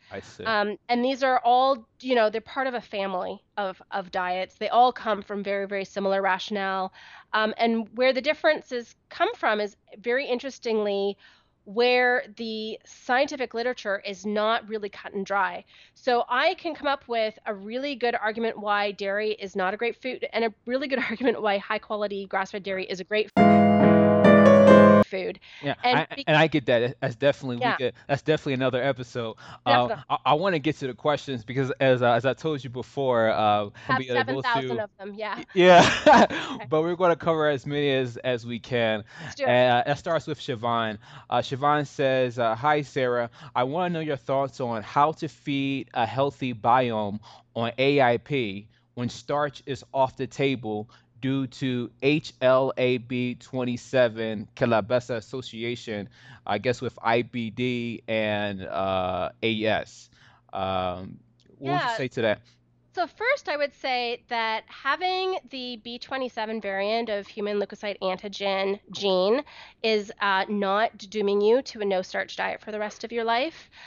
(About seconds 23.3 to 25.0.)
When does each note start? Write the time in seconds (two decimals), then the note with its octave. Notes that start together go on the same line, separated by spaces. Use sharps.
23.37 G#2 E3 G#3 F5
23.80 G#2 E3 G#3
24.24 G#2 E3 G#3 D5
24.46 C#5
24.67 G#2 E3 G#3 C5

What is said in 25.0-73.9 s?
food. Yeah, and I, and I get that. That's definitely yeah. Could, that's definitely another episode. Uh, I, I want to get to the questions because as uh, as I told you before, uh, have seven thousand of them. Yeah. Yeah, but we're going to cover as many as as we can. Let's do it. Uh, it starts with Siobhan. Uh, Siobhan says, uh, "Hi Sarah." I want to know your thoughts on how to feed a healthy biome on AIP when starch is off the table due to HLA-B27 Klebsiella association, I guess with IBD and uh, AS. Um, what yeah. would you say to that? So first, I would say that having the B27 variant of human leukocyte antigen gene is uh, not dooming you to a no-starch diet for the rest of your life,